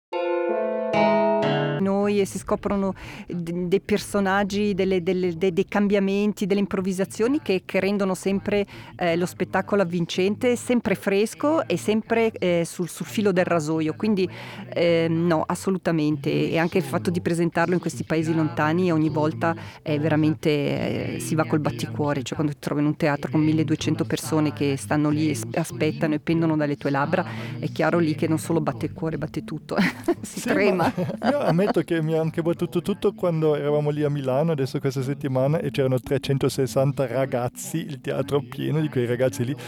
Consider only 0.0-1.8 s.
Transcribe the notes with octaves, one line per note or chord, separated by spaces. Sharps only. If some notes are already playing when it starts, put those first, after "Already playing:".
F4 B4 C5 A5
A3
G#3 E4 E5 A#5
D3 B3 D5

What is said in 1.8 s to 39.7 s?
noi e si scoprono d- dei personaggi, delle, delle, de- dei cambiamenti, delle improvvisazioni che, che rendono sempre eh, lo spettacolo avvincente, sempre fresco e sempre eh, sul, sul, filo del rasoio. Quindi ehm, no, assolutamente. E anche il fatto di presentarlo in questi paesi lontani ogni volta è veramente eh, si va col batticuore, cioè quando ti trovi in un teatro con 1200 persone che stanno lì aspettano e pendono dalle tue labbra, è chiaro lì che non solo batte il cuore, batte tutto, si sì, trema. Io ammetto che mi ha anche battuto tutto quando eravamo lì a Milano, adesso questa settimana, e c'erano 360 ragazzi, il teatro pieno di quei ragazzi lì.